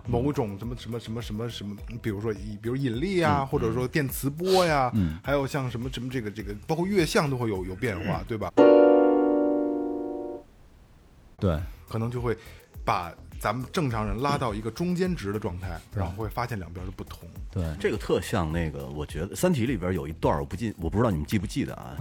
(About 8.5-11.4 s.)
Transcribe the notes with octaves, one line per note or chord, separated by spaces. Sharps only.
B3 D4 F4 F#4 A#4 D5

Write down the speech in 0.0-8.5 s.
嗯。某种什么什么什么什么什么，比如说以比如引力啊，或者说电磁波呀，嗯。还有像什么什么这个这个，包括月相都会有有变化，对吧？